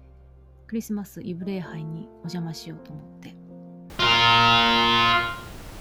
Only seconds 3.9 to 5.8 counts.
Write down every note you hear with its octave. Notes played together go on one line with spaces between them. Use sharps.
F4 A#4